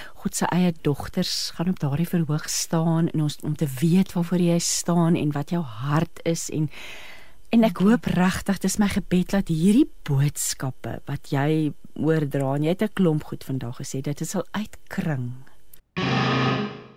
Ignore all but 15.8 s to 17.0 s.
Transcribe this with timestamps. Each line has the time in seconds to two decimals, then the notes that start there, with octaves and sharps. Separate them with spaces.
15.98 F#3
16.02 C3
16.07 A#3
16.12 G#3